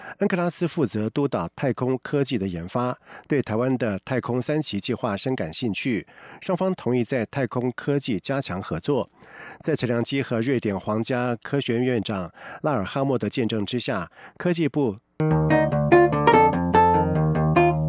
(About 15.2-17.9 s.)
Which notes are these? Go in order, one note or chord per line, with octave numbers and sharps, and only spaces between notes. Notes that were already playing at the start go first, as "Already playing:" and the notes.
Already playing: D#3
D#2
D2 D#4
D2
D2 F4
D3
A#4
F2 A4
F2
F2 A4
D#3
D#2
D#2
D#2 F4